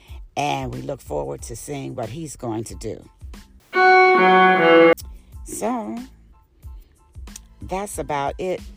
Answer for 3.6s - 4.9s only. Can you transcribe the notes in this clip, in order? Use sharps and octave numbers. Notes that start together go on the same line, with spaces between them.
F#4
F#3
E3